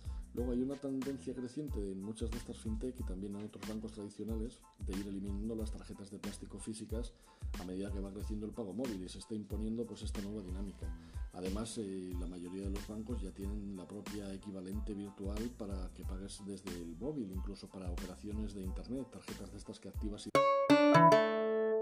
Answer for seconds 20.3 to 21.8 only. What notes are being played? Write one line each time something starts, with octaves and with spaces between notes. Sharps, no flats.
C#5
D4
E3
A3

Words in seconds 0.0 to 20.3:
Luego hay una tendencia creciente en muchas de estas fintech y también en otros bancos tradicionales de ir eliminando las tarjetas de plástico físicas a medida que va creciendo el pago móvil y se está imponiendo pues esta nueva dinámica. Además, eh, la mayoría de los bancos ya tienen la propia equivalente virtual para que pagues desde el móvil, incluso para operaciones de internet, tarjetas de estas que activas y